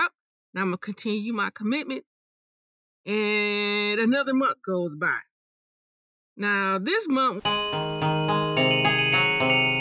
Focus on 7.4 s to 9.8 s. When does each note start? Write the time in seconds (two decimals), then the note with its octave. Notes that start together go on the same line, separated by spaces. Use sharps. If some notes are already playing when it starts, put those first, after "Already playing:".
7.45 G#3 D#7 F#7
7.73 D#3
8.02 D#3
8.28 G#3
8.57 C3 C#7 F7
8.71 D#7 F#7
8.85 G#4 C#7 F7
8.99 D#7 F#7
9.13 F#3 C#7 F7
9.40 C3 F#7
9.50 C#7 F7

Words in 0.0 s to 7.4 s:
up and I'm going to continue my commitment. And another month goes by. Now, this month